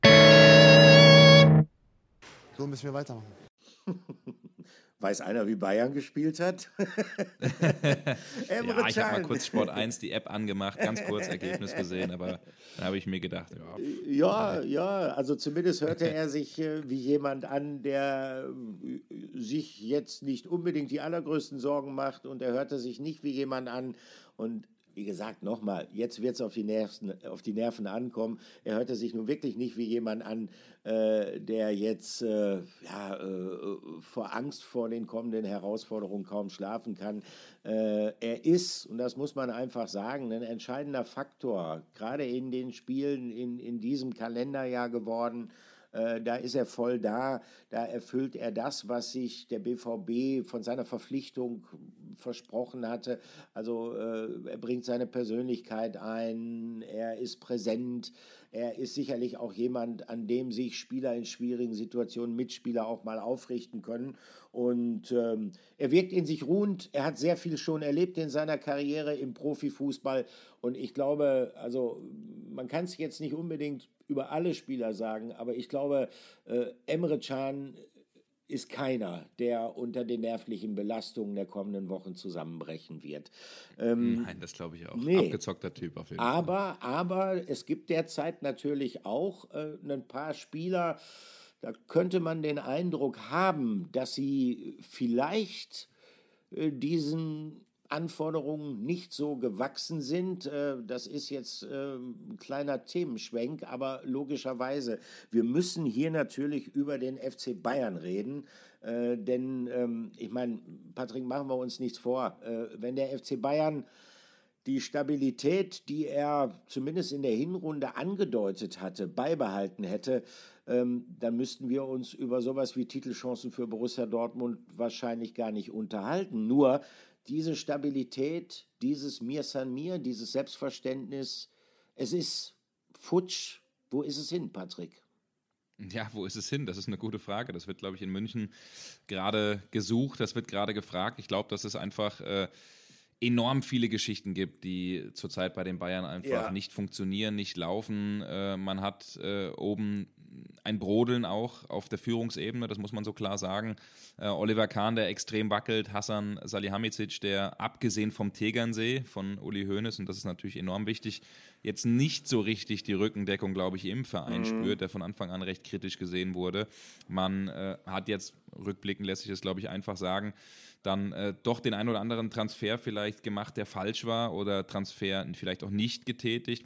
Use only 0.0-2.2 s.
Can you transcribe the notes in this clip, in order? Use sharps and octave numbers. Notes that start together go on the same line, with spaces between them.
D#3 A3 C#5